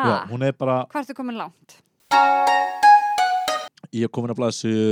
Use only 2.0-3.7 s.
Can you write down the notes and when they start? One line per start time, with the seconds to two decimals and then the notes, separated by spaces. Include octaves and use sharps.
2.11 C#4 F#4 A#5
2.47 A#5
2.83 G#5
3.18 F#5
3.48 D#5